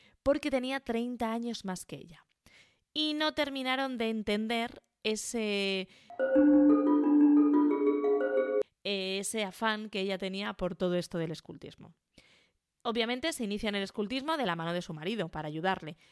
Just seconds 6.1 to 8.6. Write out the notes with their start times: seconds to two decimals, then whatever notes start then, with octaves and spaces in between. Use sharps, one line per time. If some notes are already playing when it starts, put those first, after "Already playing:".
Already playing: F5
6.19 C5
6.35 D4
6.53 D4
6.69 A4
6.87 F4
7.04 D4
7.21 D4
7.37 A4
7.54 F4
7.71 G#4
7.87 G#4
8.04 F5
8.21 C5
8.37 G#4